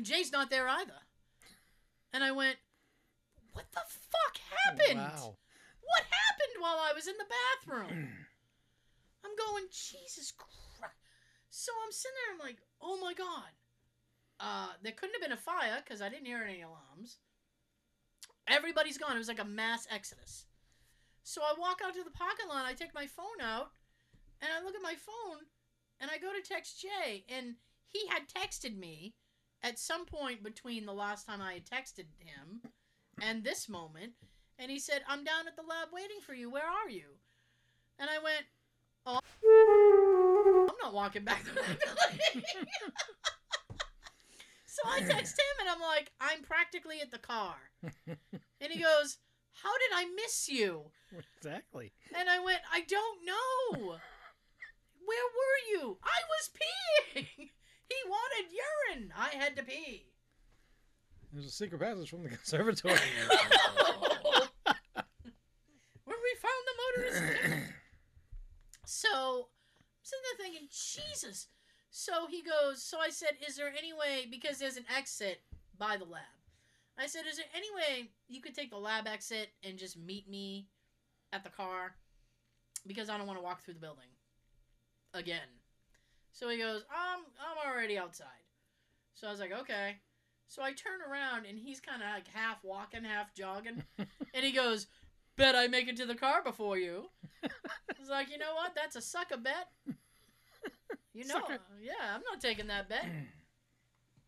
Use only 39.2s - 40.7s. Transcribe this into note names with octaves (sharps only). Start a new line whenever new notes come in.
A4
G#4
G4
F#4
G#4
G4
F#4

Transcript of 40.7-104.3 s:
I'm not walking back to my building. so I text him and I'm like, I'm practically at the car. And he goes, How did I miss you? Exactly. And I went, I don't know. Where were you? I was peeing. He wanted urine. I had to pee. There's a secret passage from the conservatory. Where we found the motorist. so I'm sitting there thinking, Jesus. So he goes, so I said, is there any way, because there's an exit by the lab. I said, is there any way you could take the lab exit and just meet me at the car? Because I don't want to walk through the building again. So he goes, I'm, I'm already outside. So I was like, okay. So I turn around and he's kind of like half walking, half jogging. and he goes, bet I make it to the car before you. I was like, you know what? That's a sucker bet. You know, Sucker. yeah, I'm not taking that bet.